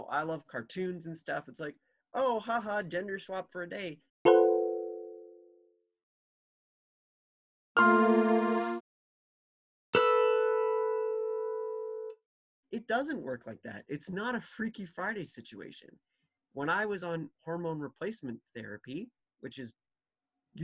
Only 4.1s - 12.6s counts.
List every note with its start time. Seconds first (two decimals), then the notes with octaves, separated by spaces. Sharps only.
4.25 F4 A4 B4 C5 F#5
7.77 A3 A#3 F4 C6 F6
9.95 A4 B4 E6